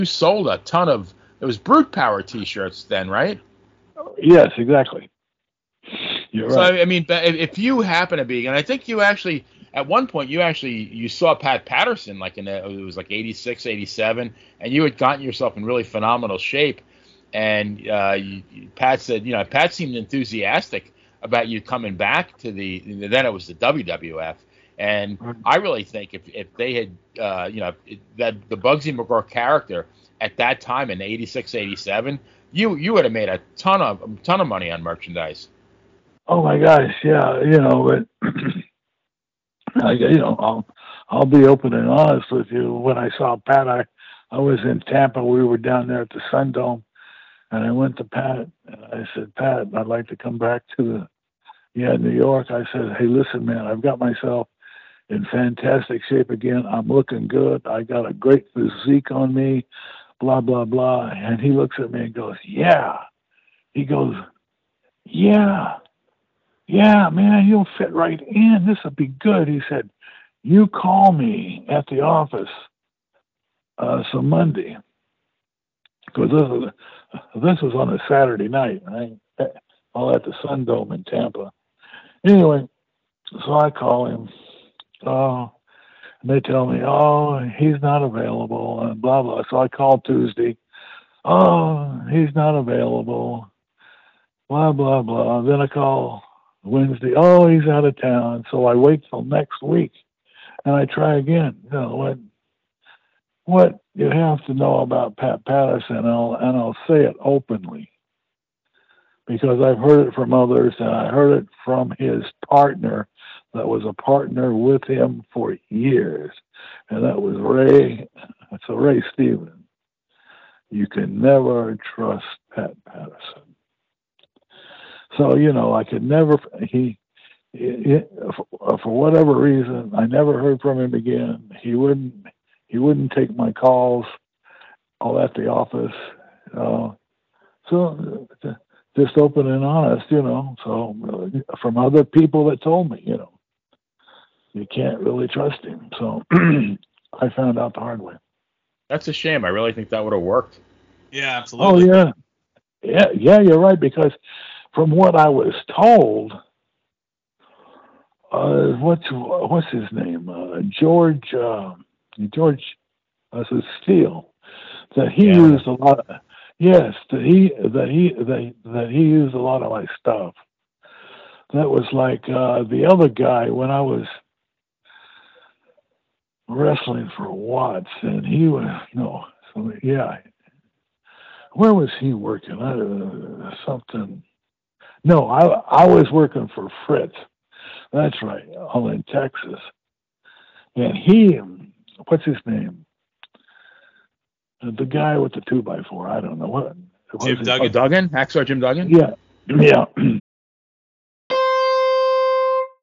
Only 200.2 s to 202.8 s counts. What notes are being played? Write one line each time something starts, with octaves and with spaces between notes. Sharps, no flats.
C5